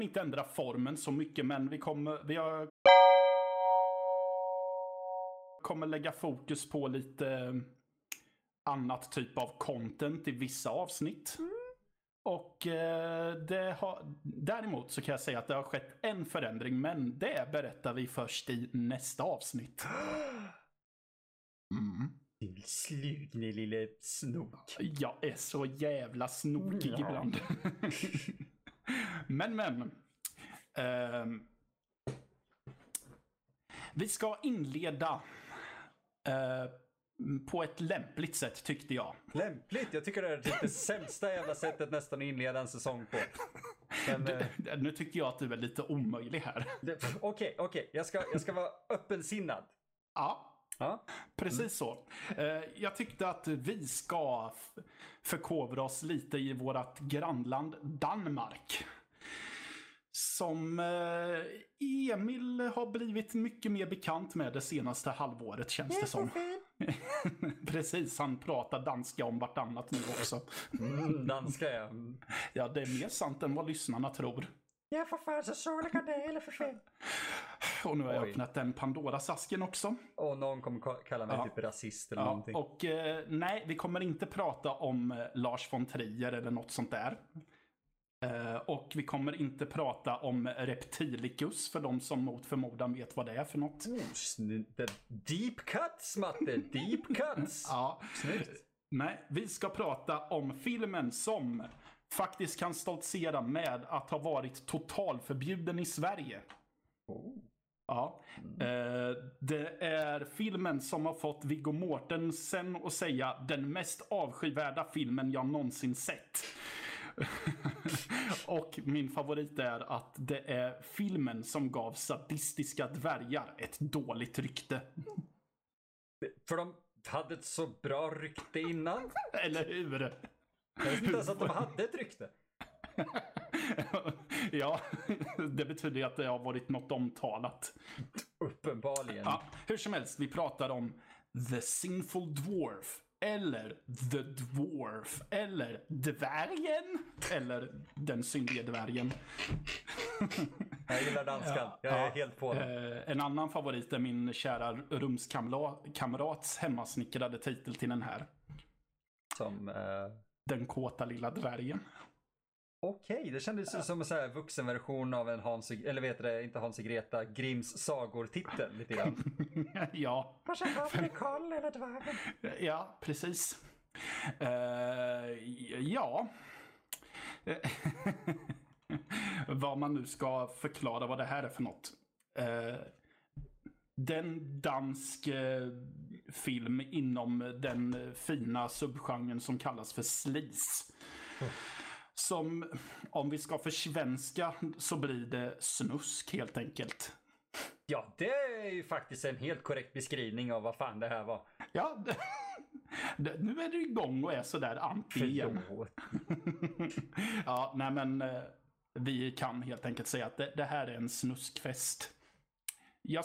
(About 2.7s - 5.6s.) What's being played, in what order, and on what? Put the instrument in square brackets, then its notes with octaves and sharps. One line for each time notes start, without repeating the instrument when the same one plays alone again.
[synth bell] C#5 F#5 A#5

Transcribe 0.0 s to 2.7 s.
inte ändra formen så mycket, men vi kommer, vi